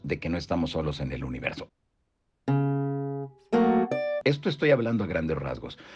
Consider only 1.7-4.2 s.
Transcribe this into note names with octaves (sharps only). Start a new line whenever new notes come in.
C#3
F#3 A3 A#3 F#4
D5